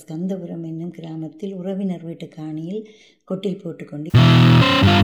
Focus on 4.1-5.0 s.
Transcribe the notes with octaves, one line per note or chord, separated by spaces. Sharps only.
B2 E3
C#4 C5
G2 F4